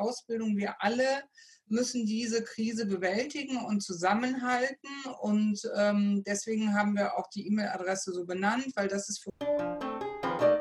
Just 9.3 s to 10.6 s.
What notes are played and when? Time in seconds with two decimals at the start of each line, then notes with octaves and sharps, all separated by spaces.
9.41 D4
9.59 F3
9.81 A3 C4 A4
10.01 G#4
10.23 D#3 F3 C4 G#4 B4
10.39 A3 A#3 D#4 G4 D5 D#5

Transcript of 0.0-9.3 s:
Ausbildung. Wir alle müssen diese Krise bewältigen und zusammenhalten. Und ähm, deswegen haben wir auch die E-Mail-Adresse so benannt, weil das ist für